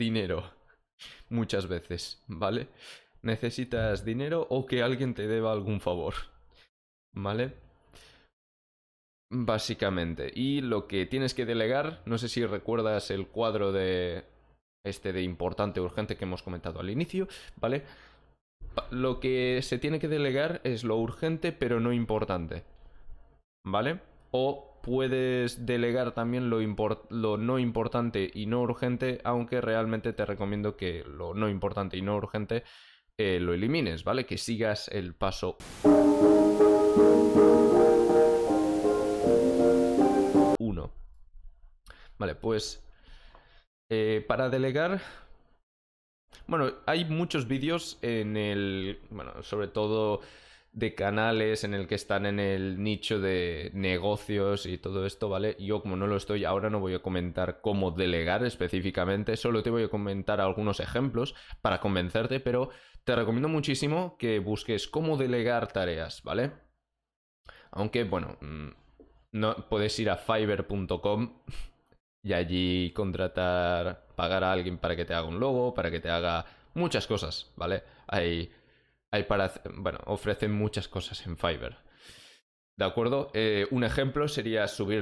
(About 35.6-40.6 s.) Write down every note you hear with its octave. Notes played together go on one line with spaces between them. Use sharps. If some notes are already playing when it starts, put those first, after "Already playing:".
D4 G#4 D#5 G5
D#4 G#4 D#5
D#4 G#4 D#5
A#3 D#4 G#4
A#3 D#4 G#4
F4 A#4 D#5 G5
F4 A#4 D#5 G5
D#4 G#4 C5 F5
D#4 G#4 C5 F5
C4 F4 A#4 D5 F5
C4 F4 A#4 D5 F5
D4 G4 C5 G5
D4 G4 C5 G5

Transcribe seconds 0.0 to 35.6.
dinero. Muchas veces, ¿vale? Necesitas dinero o que alguien te deba algún favor. ¿Vale? Básicamente. Y lo que tienes que delegar, no sé si recuerdas el cuadro de este de importante urgente que hemos comentado al inicio, ¿vale? Lo que se tiene que delegar es lo urgente pero no importante. ¿Vale? O puedes delegar también lo, lo, no importante y no urgente, aunque realmente te recomiendo que lo no importante y no urgente eh, lo elimines, ¿vale? Que sigas el paso